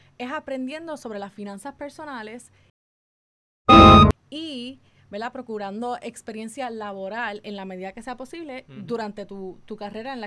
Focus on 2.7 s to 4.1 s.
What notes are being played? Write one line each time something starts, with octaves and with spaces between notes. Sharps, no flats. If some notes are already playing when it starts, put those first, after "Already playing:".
F#1 D2 G#3 C4 E4 D#6